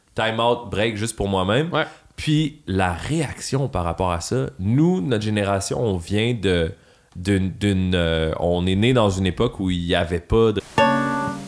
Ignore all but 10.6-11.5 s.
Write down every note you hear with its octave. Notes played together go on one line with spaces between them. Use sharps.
C#3 G3 A#3 D4 C#5 A5